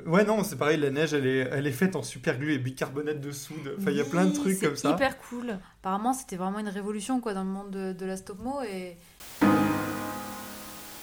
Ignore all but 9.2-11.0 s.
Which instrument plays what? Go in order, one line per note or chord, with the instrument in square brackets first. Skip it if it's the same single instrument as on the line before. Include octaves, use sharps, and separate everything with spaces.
[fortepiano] C#2 G#2 D#3 B3